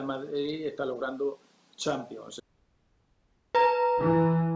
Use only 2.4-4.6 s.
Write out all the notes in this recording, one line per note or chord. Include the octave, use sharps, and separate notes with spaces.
B4 A#5
E3